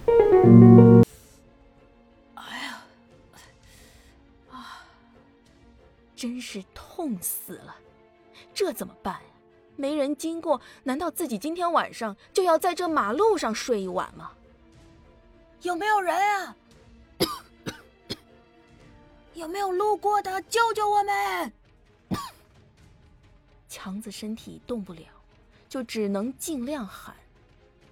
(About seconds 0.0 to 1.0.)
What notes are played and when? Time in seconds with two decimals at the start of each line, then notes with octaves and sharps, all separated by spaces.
0.08 A#4
0.20 G#4
0.32 F#4
0.43 A#2 F#3 A#3 F4
0.62 F#4
0.78 A#4